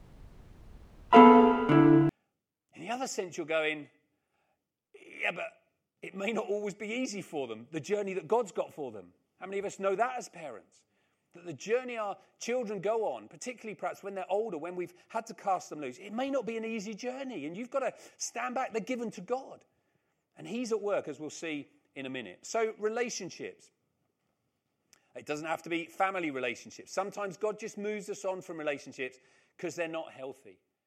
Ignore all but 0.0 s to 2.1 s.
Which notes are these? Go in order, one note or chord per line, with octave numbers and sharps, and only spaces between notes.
B3 G#4 A4 F5 B5
D3 E4